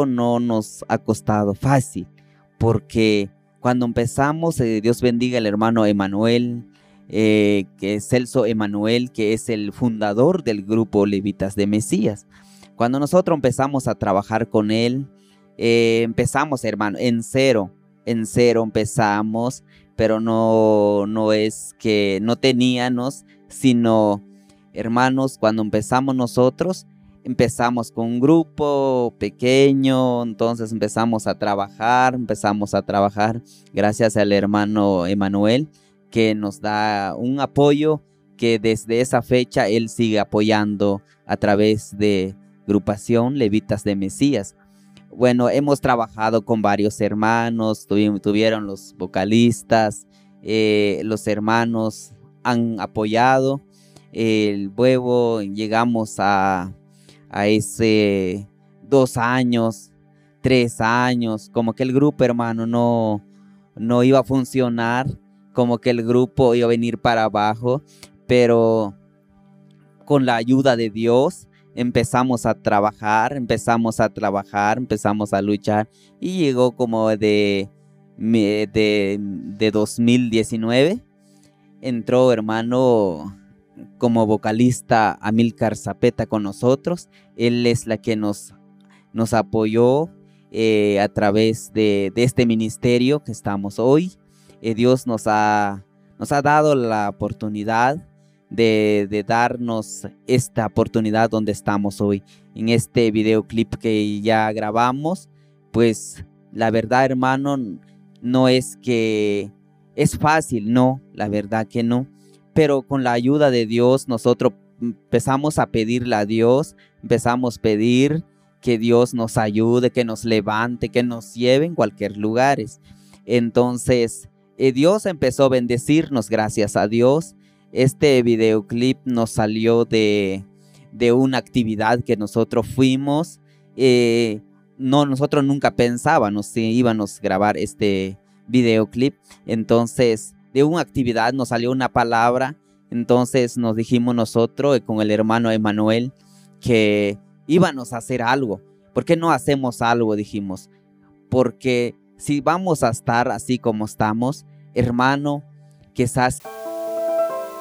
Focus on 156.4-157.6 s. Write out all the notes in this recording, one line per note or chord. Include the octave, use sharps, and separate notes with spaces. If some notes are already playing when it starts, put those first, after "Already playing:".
A3 G5
E4
A3
E5
E4 G5
E5
G3 C5